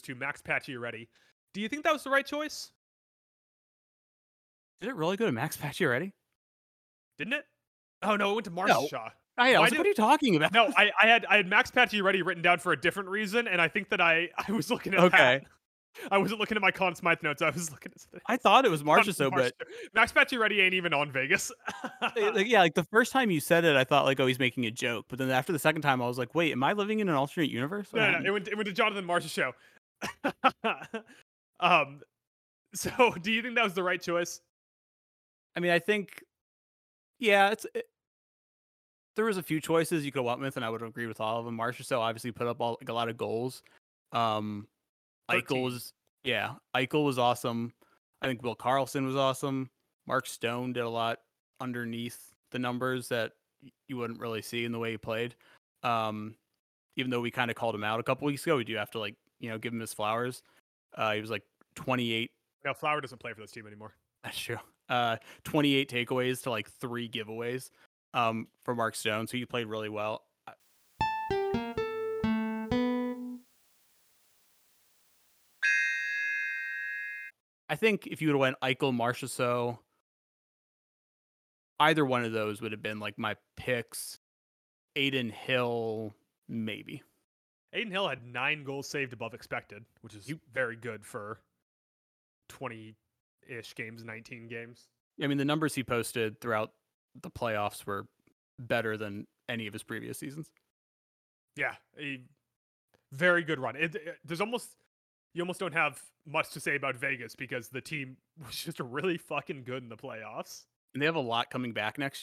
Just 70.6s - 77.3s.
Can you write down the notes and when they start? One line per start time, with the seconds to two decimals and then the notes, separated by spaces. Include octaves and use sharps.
71.01 A5
71.31 G4
71.54 A#3
71.78 A4
72.24 A3
72.72 B3
75.63 G6 G#6 A#6 C7 D#7 E7